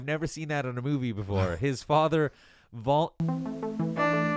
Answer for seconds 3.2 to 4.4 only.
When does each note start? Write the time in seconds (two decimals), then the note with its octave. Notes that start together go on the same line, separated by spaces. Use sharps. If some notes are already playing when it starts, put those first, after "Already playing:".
Already playing: E3
3.29 C4
3.46 A3
3.63 A3
3.79 E3
3.97 E3 D4
4.13 A3